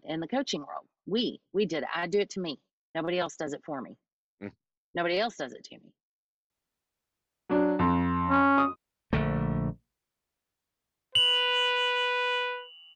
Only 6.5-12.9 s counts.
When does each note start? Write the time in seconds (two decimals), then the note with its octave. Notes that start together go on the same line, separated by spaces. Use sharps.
7.49 F#3 D4
7.79 F2
8.28 C#4
8.58 D#6
9.13 A#1 D3 A3
11.15 B4 F7 F#7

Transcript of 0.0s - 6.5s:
in the coaching world. We we did it. I do it to me. Nobody else does it for me. Mm. Nobody else does it to me